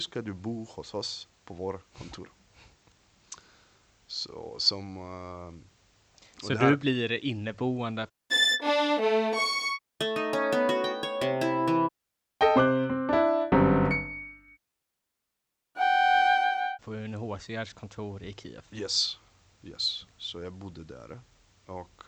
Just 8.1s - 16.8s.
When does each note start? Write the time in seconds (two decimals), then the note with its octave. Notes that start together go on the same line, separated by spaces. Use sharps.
8.32 A6
8.66 D4
9.03 A3
9.39 C#6
10.01 A3
10.16 D#4
10.33 C#4
10.52 B3
10.69 F#4
10.84 G5
11.03 C#5
11.21 C3
11.41 E4
11.68 E3
12.41 A4 D#5 G5
12.56 C3 C5 D6 F#6
12.90 C4
13.09 D4 E4
13.52 G1 F#2 F#3 G3 C4
13.91 C#7
15.77 F#5 G5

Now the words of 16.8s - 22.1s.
på UNHCRs kontor i Kiev? Yes, yes. Så jag bodde där. Och,